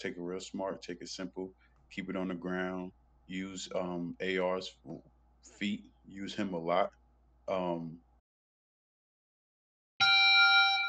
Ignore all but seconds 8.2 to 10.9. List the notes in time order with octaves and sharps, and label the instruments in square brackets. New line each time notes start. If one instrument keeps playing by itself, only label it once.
[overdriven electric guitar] G5 [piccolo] F6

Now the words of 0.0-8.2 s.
Take it real smart. Take it simple. Keep it on the ground. Use um, AR's feet. Use him a lot, um,